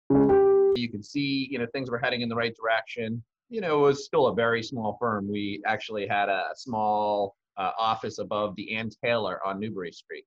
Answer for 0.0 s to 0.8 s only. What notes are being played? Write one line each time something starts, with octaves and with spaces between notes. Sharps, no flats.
C#3 G#3
G4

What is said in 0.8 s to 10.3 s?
You can see, you know, things were heading in the right direction. You know, it was still a very small firm. We actually had a small uh, office above the Ann Taylor on Newbury Street.